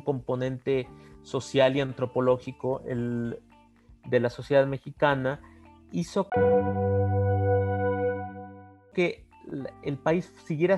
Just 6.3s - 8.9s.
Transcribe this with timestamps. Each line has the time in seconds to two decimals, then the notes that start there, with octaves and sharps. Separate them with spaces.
6.32 G2 B4 F#5